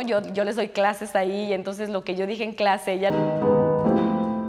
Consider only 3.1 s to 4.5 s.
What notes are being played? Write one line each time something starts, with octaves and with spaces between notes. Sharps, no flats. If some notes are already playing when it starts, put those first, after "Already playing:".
Already playing: D#3 G#3 B3 D#4 G4
D#3 G#3 B3 D#4 G4
F3 A3 C4 E4 G4